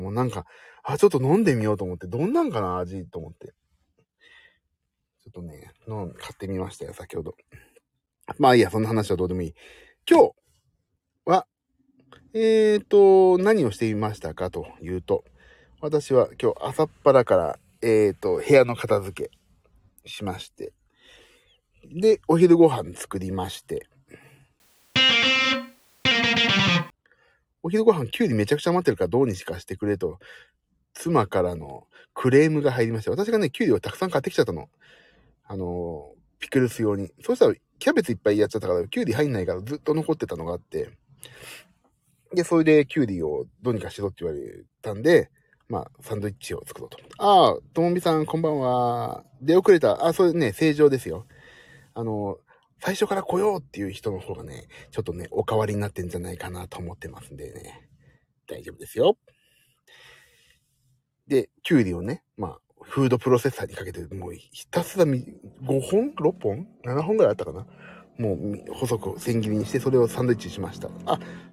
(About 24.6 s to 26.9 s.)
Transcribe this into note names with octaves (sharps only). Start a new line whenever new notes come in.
C4
A#3
C4
C4
A#3
A#3
A#3
G3
G3
F3